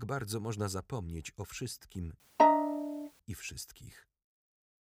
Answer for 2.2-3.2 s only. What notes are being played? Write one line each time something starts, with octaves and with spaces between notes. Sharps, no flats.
D4 D#5 E5 A#5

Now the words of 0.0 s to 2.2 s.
bardzo można zapomnieć o wszystkim